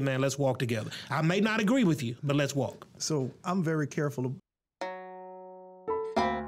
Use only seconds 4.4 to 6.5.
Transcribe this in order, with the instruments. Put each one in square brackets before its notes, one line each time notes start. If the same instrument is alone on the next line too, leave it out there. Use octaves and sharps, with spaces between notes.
[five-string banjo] F#3
[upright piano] A4 B5
[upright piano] D2 [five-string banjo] A#3 C4 B5